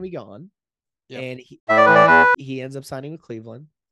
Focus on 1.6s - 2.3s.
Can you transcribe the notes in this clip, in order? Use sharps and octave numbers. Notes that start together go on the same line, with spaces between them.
A2 E5
D5
E3 B4
D5
E2 B4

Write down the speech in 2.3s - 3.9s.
he ends up signing with Cleveland.